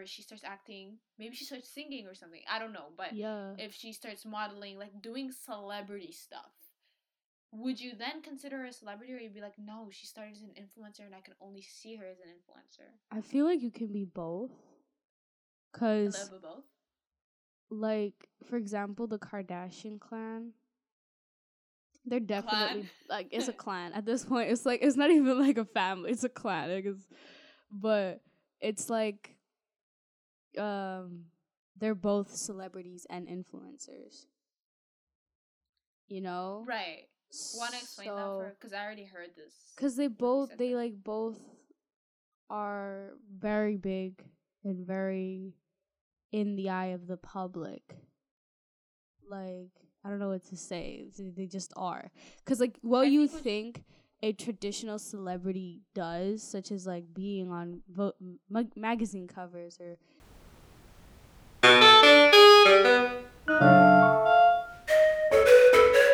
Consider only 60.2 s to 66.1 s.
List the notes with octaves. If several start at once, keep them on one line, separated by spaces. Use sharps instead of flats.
B2
A4
D4
G#4
G3
B3
D#4 F#6
A2 C#3 F#3 D4 F5
A3
C#6
F5
D#5
A4 C#5
B4
A4 B4
C#5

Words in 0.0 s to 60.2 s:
She starts acting, maybe she starts singing or something. I don't know, but yeah. if she starts modeling, like doing celebrity stuff, would you then consider her a celebrity, or you'd be like, no, she started as an influencer, and I can only see her as an influencer? I feel like you can be both. Cuz both. like for example the kardashian clan they're definitely like it's a clan at this point it's like it's not even like a family it's a clan like it's, but it's like um they're both celebrities and influencers you know Right. Want to explain that for? Because I already heard this. because they both they that. like both are very big and very in the eye of the public like i don't know what to say They- just are because like what I you think think a traditional celebrity does such as like being on vo- mag- magazine covers or